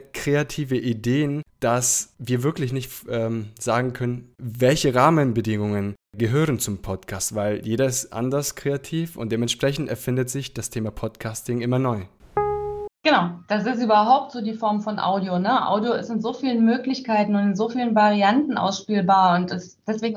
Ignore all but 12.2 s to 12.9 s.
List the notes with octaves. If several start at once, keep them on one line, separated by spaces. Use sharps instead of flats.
C#2 G#4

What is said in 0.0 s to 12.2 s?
kreative Ideen, dass wir wirklich nicht ähm, sagen können, welche Rahmenbedingungen gehören zum Podcast, weil jeder ist anders kreativ und dementsprechend erfindet sich das Thema Podcasting immer neu.